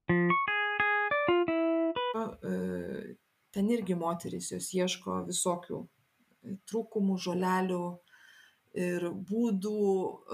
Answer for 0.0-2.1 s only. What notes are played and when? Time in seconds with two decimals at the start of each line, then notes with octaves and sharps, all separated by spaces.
0.09 F3
0.30 C#6
0.48 G#4
0.80 G#4
1.11 D5
1.28 F4
1.48 E4
1.96 B4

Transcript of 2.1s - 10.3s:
E, ten irgi moterys jos ieško visokių e, trūkumų, žolelių ir būdų